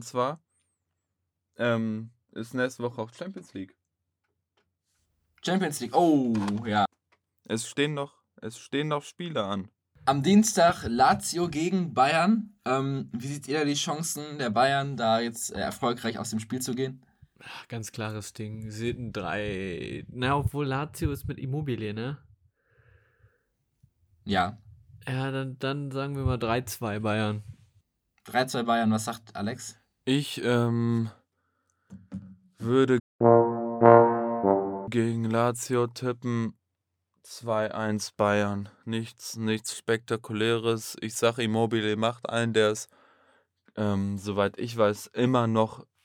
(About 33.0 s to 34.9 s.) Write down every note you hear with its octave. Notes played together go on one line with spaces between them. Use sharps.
A#2
A#2
G2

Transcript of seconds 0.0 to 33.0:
zwar ähm, ist nächste Woche auch Champions League. Champions League, oh, ja. Es stehen noch, es stehen noch Spiele an. Am Dienstag Lazio gegen Bayern. Ähm, wie seht ihr da die Chancen der Bayern, da jetzt äh, erfolgreich aus dem Spiel zu gehen? Ganz klares Ding. Sie sind drei. Na, obwohl Lazio ist mit Immobilie, ne? Ja. Ja, dann, dann sagen wir mal 3-2 Bayern. 3-2 Bayern, was sagt Alex? Ich ähm, würde